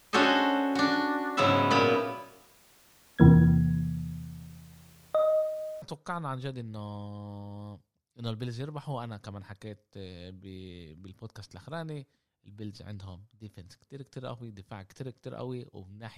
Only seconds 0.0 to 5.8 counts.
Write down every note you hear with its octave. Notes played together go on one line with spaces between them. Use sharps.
C#4 D4 F#4 A4 C5 D#5
D4 F#4
G#2 C#3 F#3 B3 E4 E5
A#2 B3 B5
E2 C3 E3 A#3 G#6
D#5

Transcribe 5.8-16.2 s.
توقعنا عن جد انه إنه ال Bills يربحوا. أنا كمان حكيت ب- بالبودكاست الأخراني ال Bills عندهم defense كتير كتير قوي دفاع كتير كتير قوي ومناح